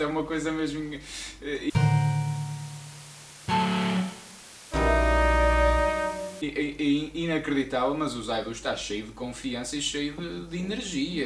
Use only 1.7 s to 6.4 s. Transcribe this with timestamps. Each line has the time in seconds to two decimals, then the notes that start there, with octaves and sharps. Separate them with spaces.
1.75 A2 D3 D#3 A#4 C5 F#5
3.49 F#3 A3 C5 A5 C6
4.74 A#1 F#2 E3 G3 D#4 D5